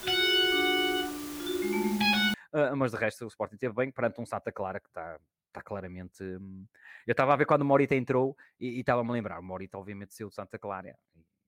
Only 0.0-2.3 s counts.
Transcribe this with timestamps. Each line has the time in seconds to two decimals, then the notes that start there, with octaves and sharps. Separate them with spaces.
0.03 F#4
0.08 F4 F#5
0.20 G#4
0.31 F#4
0.41 F4
0.52 D4
1.40 F4
1.47 F#4
1.51 F4
1.62 G#3
1.73 A3
1.84 G#3
2.01 G#5
2.14 F#5